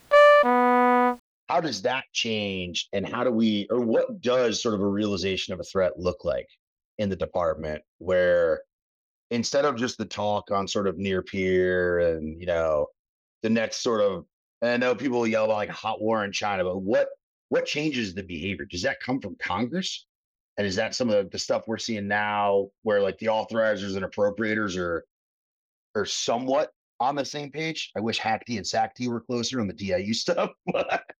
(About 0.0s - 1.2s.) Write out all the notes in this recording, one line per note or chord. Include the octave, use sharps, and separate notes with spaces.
D5
B3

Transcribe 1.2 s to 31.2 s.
how does that change? And how do we, or what does sort of a realization of a threat look like in the department where instead of just the talk on sort of near peer and, you know, the next sort of I know people yell about like hot war in China, but what what changes the behavior? Does that come from Congress? And is that some of the stuff we're seeing now where like the authorizers and appropriators are are somewhat on the same page? I wish HASC and SASC were closer on the DIU stuff.